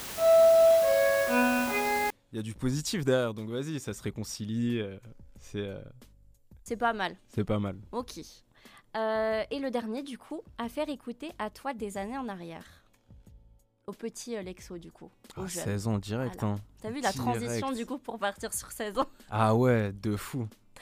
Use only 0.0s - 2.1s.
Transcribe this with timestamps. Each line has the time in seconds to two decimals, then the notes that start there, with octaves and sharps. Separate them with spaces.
0.20 E5
0.84 C#5
1.29 B3
1.70 G#4